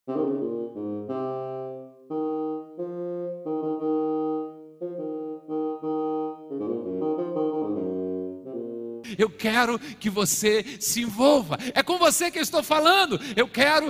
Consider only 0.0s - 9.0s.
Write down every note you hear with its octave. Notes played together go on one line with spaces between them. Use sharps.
C3
D#3
C#3
A#2
G#2
C3
D#3
F3
D#3
D#3
D#3
F3
D#3
D#3
D#3
C#3
G#2
A#2
F#2
D#3
F3
D#3
D#3
G#2
F#2
C3
A#2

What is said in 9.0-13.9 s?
Eu quero que você se envolva. É com você que eu estou falando. Eu quero